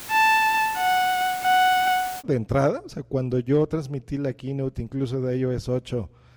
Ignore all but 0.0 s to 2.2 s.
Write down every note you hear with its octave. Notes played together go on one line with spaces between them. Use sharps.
A5
F#5
F#5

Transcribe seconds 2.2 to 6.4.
De entrada, o sea, cuando yo transmití la keynote incluso de iOS 8,